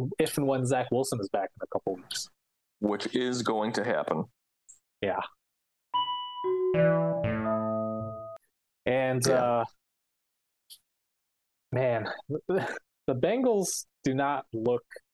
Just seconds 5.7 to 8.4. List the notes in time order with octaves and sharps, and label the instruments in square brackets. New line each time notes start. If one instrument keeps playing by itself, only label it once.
[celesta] B5 F#7
F#4
[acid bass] E3 [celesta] D5
[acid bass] A2
[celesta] E5 D#6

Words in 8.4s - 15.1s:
and yeah. Uh, man, the Bengals do not look